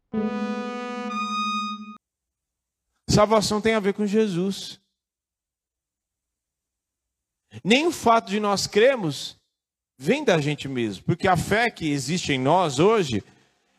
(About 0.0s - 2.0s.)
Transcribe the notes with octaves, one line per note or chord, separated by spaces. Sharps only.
G#3 A3 B3
D#6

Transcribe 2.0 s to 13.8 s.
Salvação tem a ver com Jesus. Nem o fato de nós cremos vem da gente mesmo, porque a fé que existe em nós hoje,